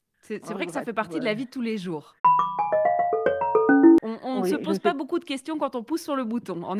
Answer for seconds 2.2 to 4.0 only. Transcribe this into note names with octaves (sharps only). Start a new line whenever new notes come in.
B5
D6
G#5
D#5
F5
F5
A4
C#5
A#5
A4
C#4
E4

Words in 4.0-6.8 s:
On ne se pose pas beaucoup de questions quand on pousse sur le bouton, en